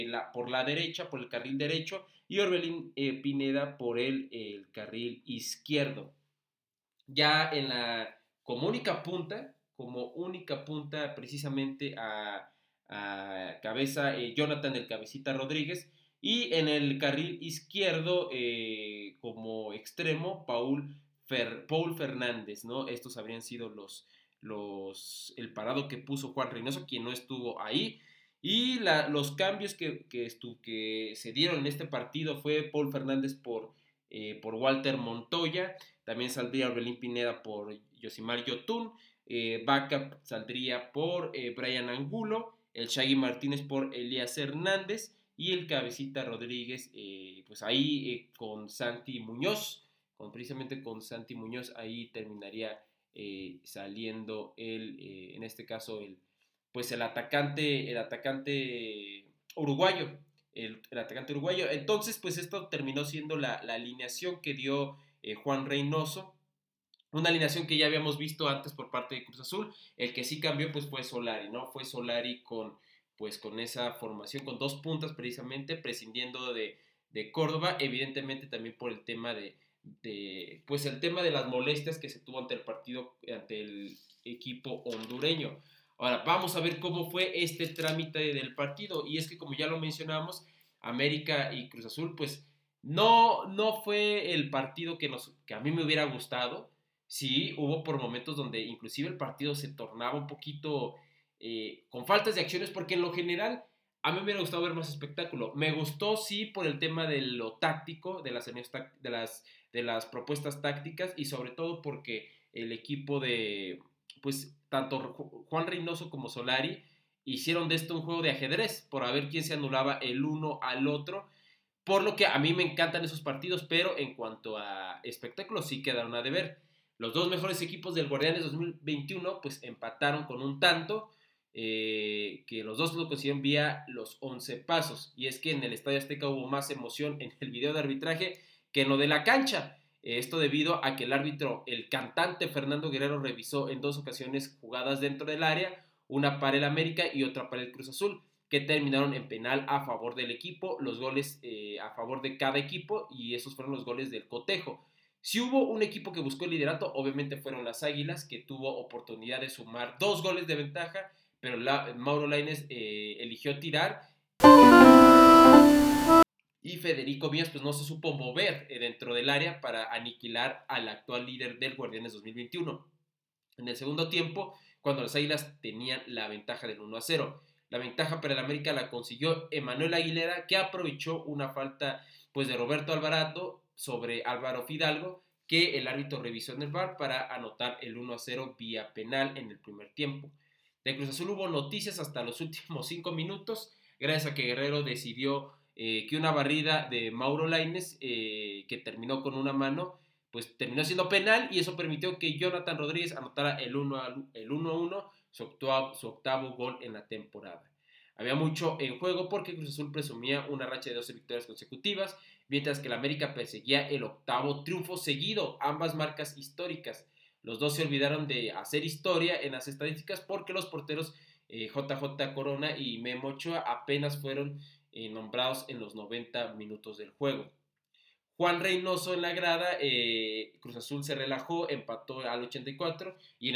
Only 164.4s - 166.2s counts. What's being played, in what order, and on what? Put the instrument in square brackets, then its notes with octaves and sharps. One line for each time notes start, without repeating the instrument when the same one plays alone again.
[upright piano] D4 [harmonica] C5
[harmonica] B4
[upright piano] B3
[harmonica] F4
[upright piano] C4 [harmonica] E4
[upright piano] C4
D4
[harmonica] E4